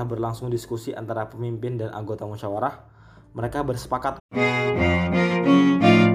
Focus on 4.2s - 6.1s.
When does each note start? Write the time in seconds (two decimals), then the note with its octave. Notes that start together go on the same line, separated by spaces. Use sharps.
4.33 B2 G#4
4.75 F2 F3 F#3 F5
5.13 F3 A#3 F4 A#4
5.44 C#3 F#3 C#4
5.79 A2 F3 D#4 F4 D5 F5